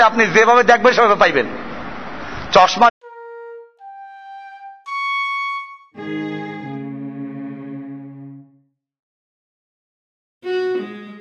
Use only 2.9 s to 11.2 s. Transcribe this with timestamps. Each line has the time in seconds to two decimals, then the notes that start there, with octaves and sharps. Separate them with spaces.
3.03 A#4
3.81 G5
4.87 C#6
5.97 G#2 D#3 G#4
6.65 C#3 A3
10.44 F#4
10.78 G#3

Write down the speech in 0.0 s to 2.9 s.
আপনি যেভাবে দেখবেন, সেভাবে পাইবেন। চশমা